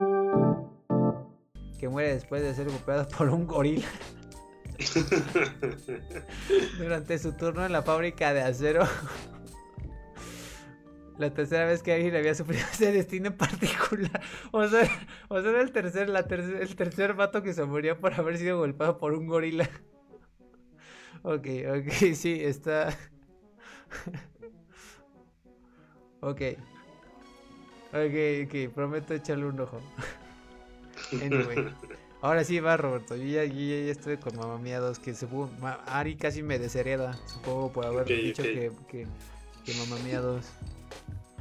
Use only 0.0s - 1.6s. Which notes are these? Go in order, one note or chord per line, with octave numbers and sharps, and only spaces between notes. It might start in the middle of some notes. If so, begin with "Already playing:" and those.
Already playing: G3 G4
C3 E3 A3 D4
C3 F3 A3 D4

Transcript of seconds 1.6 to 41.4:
que muere después de ser golpeado por un gorila. Durante su turno en la fábrica de acero. la tercera vez que alguien había sufrido ese destino en particular. O sea, o sea era el tercer, la el tercer vato que se murió por haber sido golpeado por un gorila. ok, ok, sí, está. ok. Ok, ok, prometo echarle un ojo. anyway. Ahora sí va, Roberto. Yo ya, ya, estoy con Mamá Mía 2, que se Ari casi me deshereda, supongo, por haber dicho Que, que, que Mamá Mía 2.